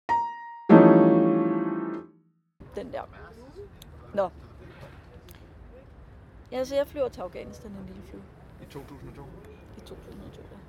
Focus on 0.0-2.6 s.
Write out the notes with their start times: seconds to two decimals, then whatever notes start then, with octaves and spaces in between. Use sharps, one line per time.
0.09 A#5
0.69 E3 F3 G3 A3 C#4 D#4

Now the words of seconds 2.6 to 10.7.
den der. Nå, Ja, så jeg flyver til Afghanistan en lille fly. I 2002? I 2002, ja.